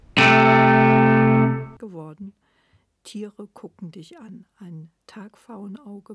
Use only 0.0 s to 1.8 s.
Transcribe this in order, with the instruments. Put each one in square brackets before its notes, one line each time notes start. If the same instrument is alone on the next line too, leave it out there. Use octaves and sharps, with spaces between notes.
[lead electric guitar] C3 A3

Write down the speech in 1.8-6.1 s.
geworden. Tiere gucken dich an. Ein Tagpfauenauge